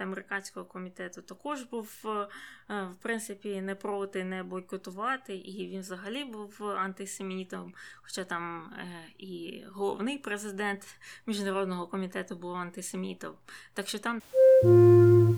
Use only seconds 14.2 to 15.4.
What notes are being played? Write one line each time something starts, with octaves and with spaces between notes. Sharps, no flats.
C5
A2 F4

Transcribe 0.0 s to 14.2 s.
американського комітету також був е, в принципі не проти не бойкотувати, і він взагалі був антисемітом. Хоча там е, і головний президент міжнародного комітету був антисемітом. Так що там